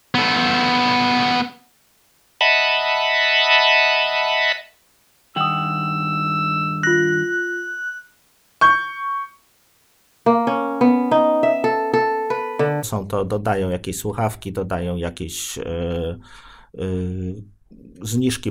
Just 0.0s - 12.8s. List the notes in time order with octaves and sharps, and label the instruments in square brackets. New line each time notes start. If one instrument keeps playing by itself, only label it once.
[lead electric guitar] B3 A4
[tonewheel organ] D#5 E5 F#5 A5 B5
[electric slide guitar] G2 D#3 F#5 [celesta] G5 D#6 [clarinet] E6
[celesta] F4 A#6 [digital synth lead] F#6
[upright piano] C#6 G6
[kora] A#3
C#4
B3
D#4
E5
A4
A4
B4
D3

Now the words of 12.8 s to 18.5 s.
są to, dodają jakieś słuchawki, dodają jakieś zniżki